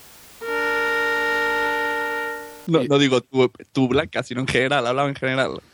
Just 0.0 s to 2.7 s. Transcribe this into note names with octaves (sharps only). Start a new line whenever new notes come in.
D4 A#4